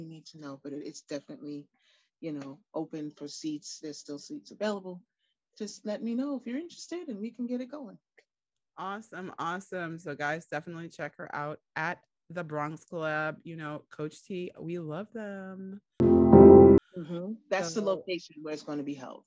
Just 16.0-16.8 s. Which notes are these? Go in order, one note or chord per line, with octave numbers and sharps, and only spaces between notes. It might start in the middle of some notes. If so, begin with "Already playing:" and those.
Already playing: F2 C3 F3 A3
F2 C3 E3 G3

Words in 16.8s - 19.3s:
Mm-hmm. That's the location where it's going to be held.